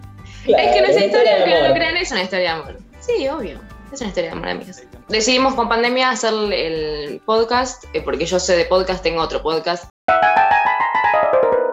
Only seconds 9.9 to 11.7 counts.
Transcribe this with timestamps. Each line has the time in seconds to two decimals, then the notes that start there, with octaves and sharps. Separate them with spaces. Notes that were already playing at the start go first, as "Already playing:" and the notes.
10.08 E5 F#5
10.22 F#5 G#5
10.37 G5 A5
10.51 G#5 A#5
10.65 A5 B5
10.80 A#5 C6
10.95 A5 B5
11.04 G#5 A#5
11.14 D#5 F5
11.23 D5 E5
11.33 C5 D5
11.43 A#4
11.52 B4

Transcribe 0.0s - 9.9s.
Claro, Es que nuestra una historia, de aunque no lo crean, es una historia de amor. Sí, obvio. Es una historia de amor, amigas. Decidimos con pandemia hacer el podcast, eh, porque yo sé de podcast, tengo otro podcast,